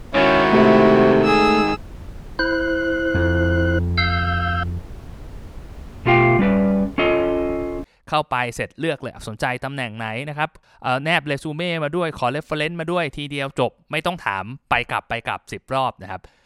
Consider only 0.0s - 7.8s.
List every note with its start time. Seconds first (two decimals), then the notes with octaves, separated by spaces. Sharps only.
0.14 G#2 D#3 C#4 E4 F#4
0.53 C3 A3
1.23 G#4 E6
2.39 E4 C5 F#6
3.14 F2
3.98 F5 E6 G6
6.05 B2 A3 F4 G4 F5 G5
6.39 G3 C#4 B4 D5
6.98 C#4 F4 A4 D#5